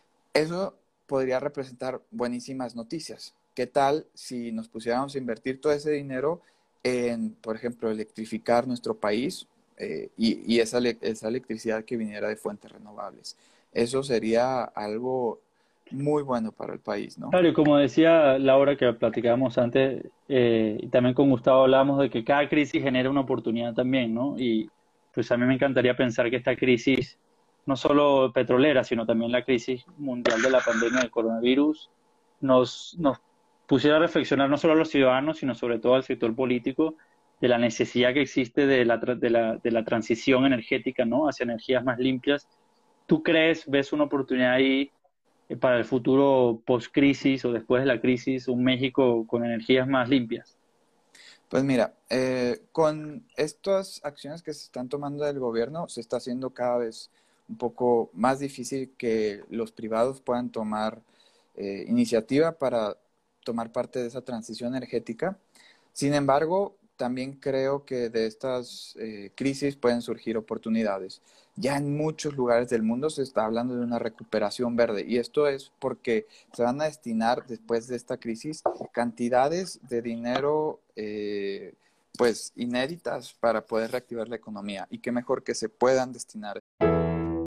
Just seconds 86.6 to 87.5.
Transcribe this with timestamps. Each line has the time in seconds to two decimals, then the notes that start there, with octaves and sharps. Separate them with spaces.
86.81 E2 E3 E4 G#4 A4